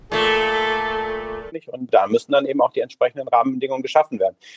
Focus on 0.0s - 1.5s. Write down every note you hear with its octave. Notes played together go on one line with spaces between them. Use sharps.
A#2 A3 A4